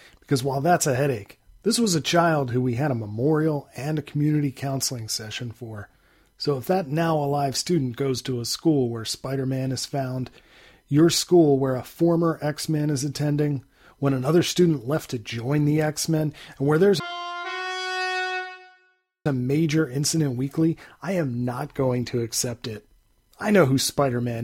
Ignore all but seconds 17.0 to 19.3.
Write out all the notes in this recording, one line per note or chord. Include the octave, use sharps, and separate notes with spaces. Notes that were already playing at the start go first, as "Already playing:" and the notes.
Already playing: F4
F#4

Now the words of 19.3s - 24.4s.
a major incident weekly, I am not going to accept it. I know who Spider Man